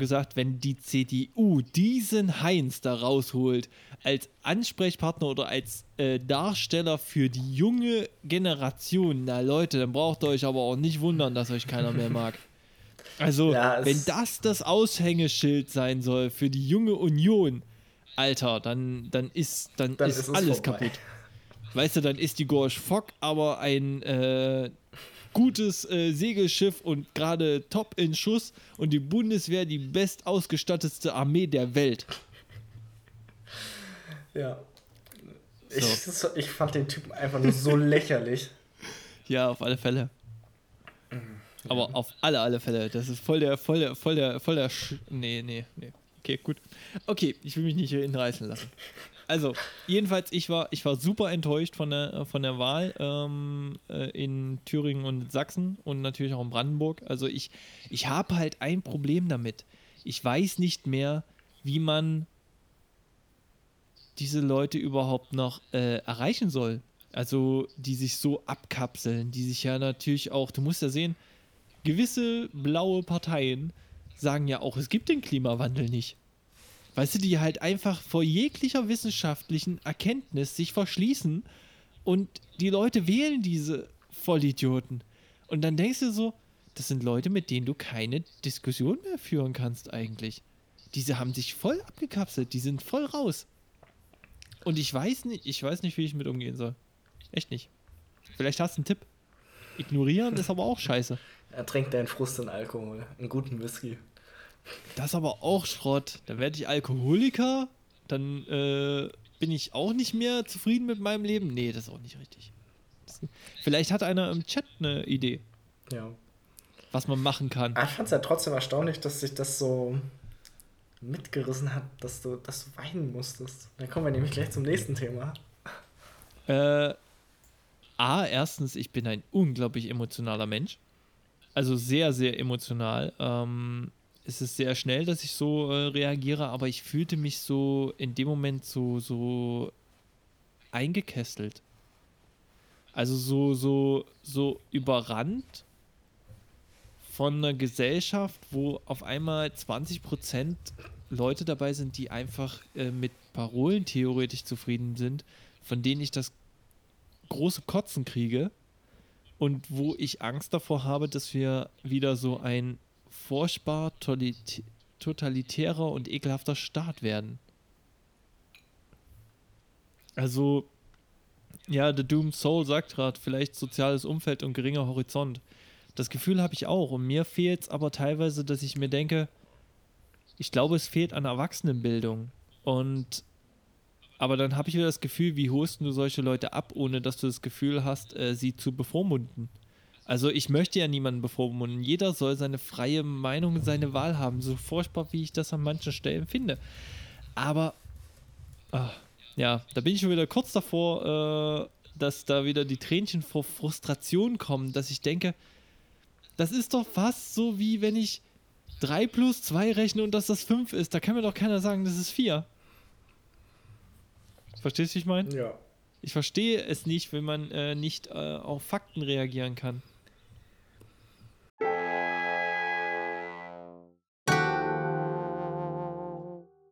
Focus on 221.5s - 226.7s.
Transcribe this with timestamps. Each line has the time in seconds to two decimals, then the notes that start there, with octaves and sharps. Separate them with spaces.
221.61 F2 A4 G5 G#5 B6
224.28 D#2 F3 F#4 G4 A4 F#6